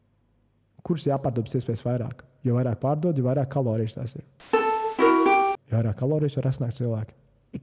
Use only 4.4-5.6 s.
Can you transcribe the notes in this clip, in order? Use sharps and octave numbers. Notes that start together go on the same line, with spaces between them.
A4
E4 F#4 A#4
G4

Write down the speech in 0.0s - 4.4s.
kurus jāpārdod pēc iespējas vairāk. Jo vairāk pārdod, jo vairāk kalorijas tas ir.